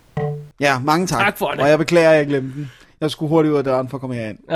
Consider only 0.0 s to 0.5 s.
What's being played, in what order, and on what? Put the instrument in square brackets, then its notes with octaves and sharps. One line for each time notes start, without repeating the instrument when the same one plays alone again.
[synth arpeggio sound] D3